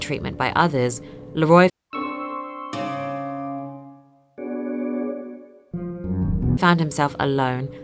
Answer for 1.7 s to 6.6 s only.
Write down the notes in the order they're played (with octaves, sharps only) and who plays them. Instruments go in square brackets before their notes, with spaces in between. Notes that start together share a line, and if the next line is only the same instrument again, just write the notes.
[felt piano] C4 D4 [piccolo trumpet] C6 [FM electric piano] C#6 E6
[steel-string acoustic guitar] C#3 [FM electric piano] D6
[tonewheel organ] B3 D4 F#4 G#4 C#5 D5
[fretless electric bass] F3
F#2
D1 D#2
F1 B1 E2 B2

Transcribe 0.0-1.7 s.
treatment by others, Leroy